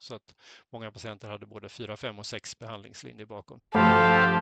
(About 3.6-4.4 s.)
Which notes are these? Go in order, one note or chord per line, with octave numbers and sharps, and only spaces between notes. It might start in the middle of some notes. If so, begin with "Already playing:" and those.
G2 F3 A3 F#4 G4 A4 C5 F5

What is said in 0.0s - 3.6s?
så att många patienter hade både fyra, fem och sex behandlingslinjer bakom